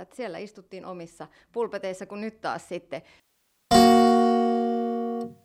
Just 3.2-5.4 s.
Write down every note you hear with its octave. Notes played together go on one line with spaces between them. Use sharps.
A#3 F#4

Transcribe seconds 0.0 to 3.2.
Että siellä istuttiin omissa pulpeteissa, kun nyt taas sitten